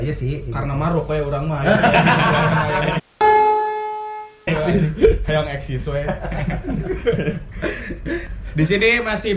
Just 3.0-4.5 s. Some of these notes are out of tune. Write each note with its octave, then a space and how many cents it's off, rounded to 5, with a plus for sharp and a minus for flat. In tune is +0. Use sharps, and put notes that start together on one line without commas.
G#4 +45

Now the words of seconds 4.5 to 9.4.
eksis. Yang eksis we. Di sini masih